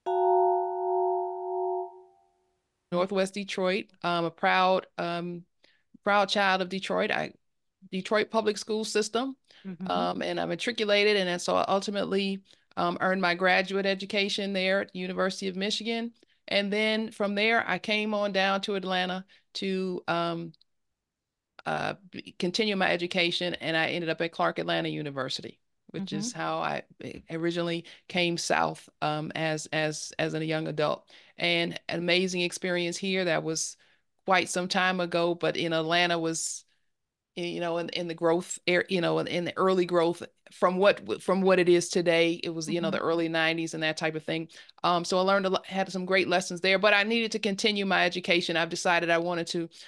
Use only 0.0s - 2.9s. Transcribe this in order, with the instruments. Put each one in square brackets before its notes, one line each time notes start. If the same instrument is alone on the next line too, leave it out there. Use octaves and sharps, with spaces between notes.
[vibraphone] F#4 F5 G5 A5 A#5